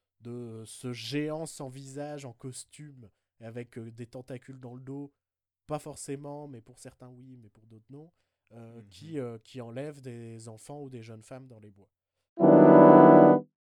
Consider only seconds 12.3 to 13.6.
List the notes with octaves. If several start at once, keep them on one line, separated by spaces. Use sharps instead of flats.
D#3 F#3 G3 B3 D4 E4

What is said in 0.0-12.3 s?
de ce géant sans visage en costume, avec euh, des tentacules dans le dos, pas forcément, mais pour certains oui, mais pour d'autres non, euh, Mhm. qui, euh, qui enlève des enfants ou des jeunes femmes dans les bois.